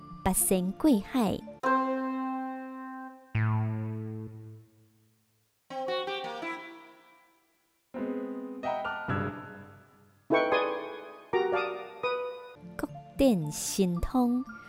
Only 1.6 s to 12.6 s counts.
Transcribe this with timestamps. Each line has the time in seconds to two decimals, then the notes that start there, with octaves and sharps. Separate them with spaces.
1.63 C4 C5
3.35 A2
5.70 C4
5.88 F#4
6.07 G4
6.24 A#3
6.42 E4
7.94 G#3 B3 C4
8.63 D#5 E5 F#5 G5 A#5 B5
8.84 A5 D6 F6 F#6 F7
9.08 F#1 G2 G#4 E6 F#6 G#6
10.30 D#4 E4 A4 B4 G5 C#6
10.52 G#4 B4 D5 G#5 C6 D#6
11.33 F#4 G4 A#4 A#5 D6
11.52 D5 F5 A5 D6 D#6
12.03 B4 D#6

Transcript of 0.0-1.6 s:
八仙过海，